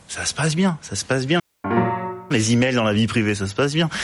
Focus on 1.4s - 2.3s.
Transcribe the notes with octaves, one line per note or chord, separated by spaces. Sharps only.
G2
A#2
F#3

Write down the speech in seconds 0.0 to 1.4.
Ça se passe bien, ça se passe bien.